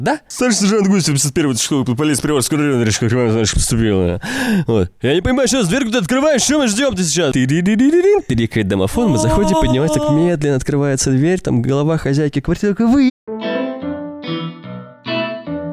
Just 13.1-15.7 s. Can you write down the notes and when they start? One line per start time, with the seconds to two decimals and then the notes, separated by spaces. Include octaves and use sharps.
13.28 A3
13.41 G3 B3 E4
13.55 C4
13.82 F2 D4
14.24 E3 B3
14.64 B1
15.06 B2 A3 E4
15.47 E2 D4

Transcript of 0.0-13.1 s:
Да? Старший сержант Гусев, 51 школы полиции Приволжского района, решка значит, поступила. Вот. Я не понимаю, что дверь куда открываешь, что мы ждем-то сейчас? Тириририририн. Пиликает домофон, мы заходим, поднимается, так медленно открывается дверь, там голова хозяйки квартиры такой, вы